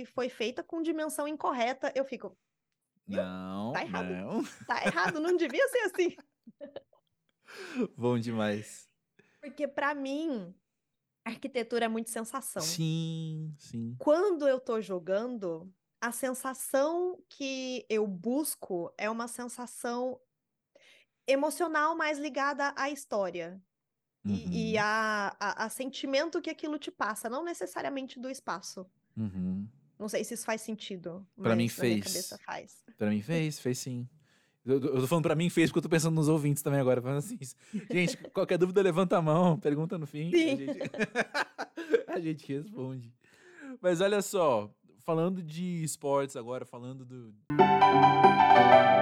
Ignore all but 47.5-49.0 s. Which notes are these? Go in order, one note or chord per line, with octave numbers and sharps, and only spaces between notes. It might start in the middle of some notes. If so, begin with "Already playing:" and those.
Already playing: D3
G3 F#5 A5
G5 B5
C#3
G5 B5
G3 G5 B5
F#5 A5
G5
B2 D5 F#5
E5 G5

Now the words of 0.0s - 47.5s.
foi feita com dimensão incorreta, eu fico? Não, Tá errado. não. tá errado, não devia ser assim. Bom demais. Porque pra mim, arquitetura é muito sensação. Sim, sim. Quando eu tô jogando, a sensação que eu busco é uma sensação emocional mais ligada à história. Uhum. E, e a, a, a, sentimento que aquilo te passa, não necessariamente do espaço. Uhum. Não sei se isso faz sentido. Para mim fez. faz. Para mim fez, fez sim. Eu, eu tô falando pra mim fez porque eu tô pensando nos ouvintes também agora. Falando assim, gente, qualquer dúvida levanta a mão, pergunta no fim. Sim. A gente, a gente responde. Mas olha só, falando de esportes agora, falando do,